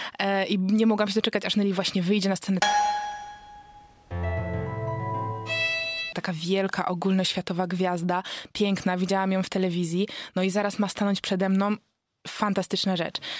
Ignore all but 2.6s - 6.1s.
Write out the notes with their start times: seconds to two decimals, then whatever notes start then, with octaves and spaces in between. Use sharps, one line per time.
2.62 G#5
4.11 F2
4.23 E5
4.37 A2
4.53 C2
4.66 B5
4.87 B5
4.99 F#3
5.14 C4
5.46 E5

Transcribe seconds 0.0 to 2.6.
e, i nie mogłam się doczekać, aż Nelly właśnie wyjdzie na scenę.